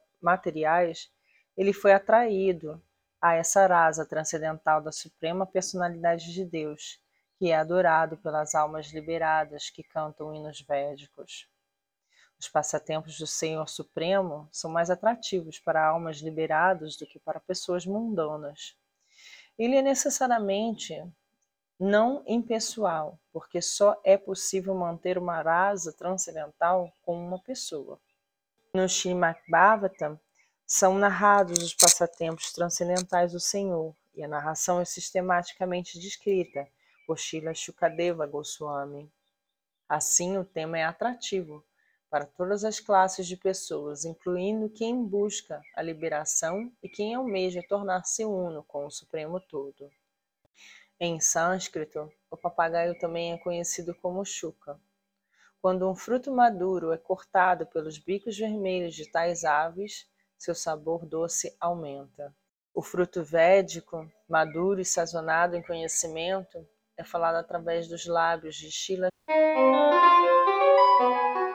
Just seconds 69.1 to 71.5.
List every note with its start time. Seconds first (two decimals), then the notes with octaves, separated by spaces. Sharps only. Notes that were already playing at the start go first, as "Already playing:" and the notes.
69.29 D#4
69.55 C4
69.72 D4
69.91 F4
70.03 F4
70.23 C5
70.46 G4
70.60 C#5
70.77 B5
70.99 B3
71.15 G#5
71.35 F#4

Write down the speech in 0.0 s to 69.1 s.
materiais, ele foi atraído a essa rasa transcendental da suprema personalidade de Deus, que é adorado pelas almas liberadas que cantam hinos védicos. Os passatempos do Senhor Supremo são mais atrativos para almas liberadas do que para pessoas mundanas. Ele é necessariamente não impessoal, porque só é possível manter uma rasa transcendental com uma pessoa. No Srimad Bhagavatam são narrados os passatempos transcendentais do Senhor, e a narração é sistematicamente descrita por Srila Shukadeva Goswami. Assim, o tema é atrativo para todas as classes de pessoas, incluindo quem busca a liberação e quem almeja tornar-se uno com o Supremo Todo. Em sânscrito, o papagaio também é conhecido como chuca. Quando um fruto maduro é cortado pelos bicos vermelhos de tais aves, seu sabor doce aumenta. O fruto védico, maduro e sazonado em conhecimento, é falado através dos lábios de Shila